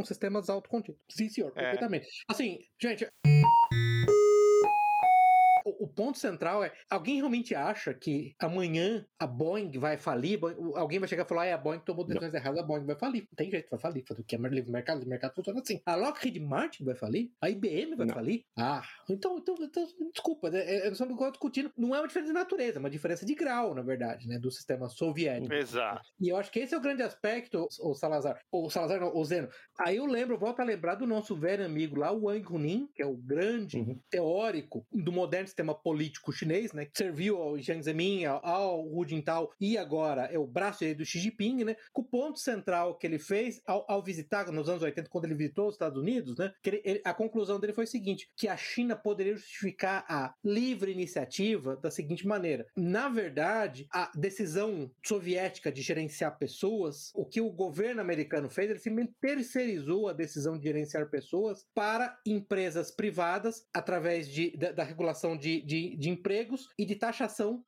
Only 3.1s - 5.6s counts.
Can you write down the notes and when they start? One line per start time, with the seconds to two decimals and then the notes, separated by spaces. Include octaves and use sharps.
3.25 D3
3.44 A#5
3.71 A#2
4.08 G#4
4.64 G#5
5.03 F#5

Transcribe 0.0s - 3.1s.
sistemas autocontidos. Sim, senhor, é. perfeitamente. Assim, gente,